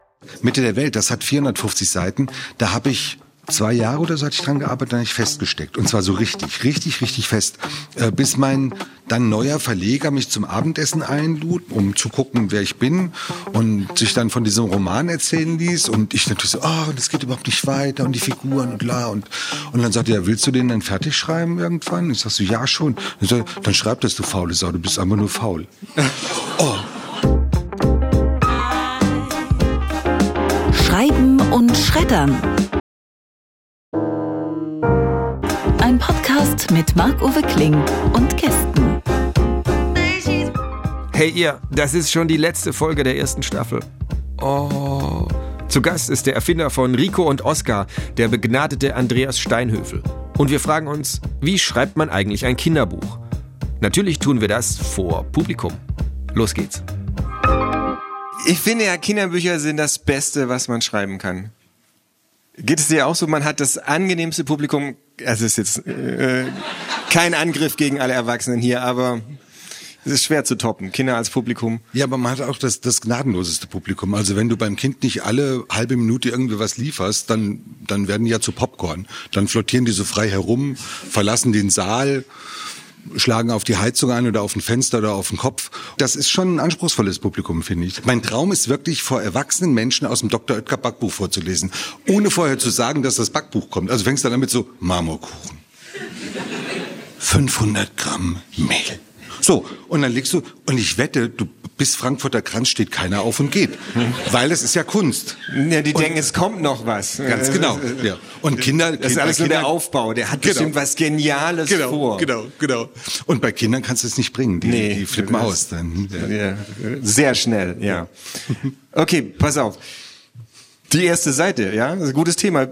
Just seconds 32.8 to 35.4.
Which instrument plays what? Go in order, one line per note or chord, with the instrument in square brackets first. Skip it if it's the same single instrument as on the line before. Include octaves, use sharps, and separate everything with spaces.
[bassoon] E2 [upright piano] A2 [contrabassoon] D#3
[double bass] C2 [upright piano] F#2 C3 A#4 [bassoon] A#3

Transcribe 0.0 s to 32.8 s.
Mitte der Welt, das hat 450 Seiten. Da habe ich zwei Jahre oder so hatte ich dran gearbeitet, dann habe ich festgesteckt. Und zwar so richtig, richtig, richtig fest. Äh, bis mein dann neuer Verleger mich zum Abendessen einlud, um zu gucken, wer ich bin und sich dann von diesem Roman erzählen ließ. Und ich natürlich so, oh, das geht überhaupt nicht weiter und die Figuren und la. Und, und dann sagte er, willst du den dann fertig schreiben irgendwann? Ich sag so, ja schon. So, dann schreib das, du faule Sau, du bist einfach nur faul. oh. Und Schreddern.